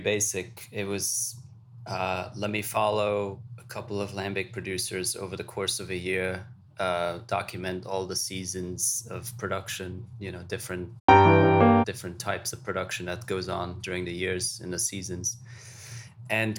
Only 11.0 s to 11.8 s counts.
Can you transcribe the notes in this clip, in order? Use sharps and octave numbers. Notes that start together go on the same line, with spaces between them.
G2 G5 A#5
E3
G2
A#3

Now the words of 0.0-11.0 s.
basic. It was uh, let me follow a couple of Lambic producers over the course of a year, uh, document all the seasons of production. You know, different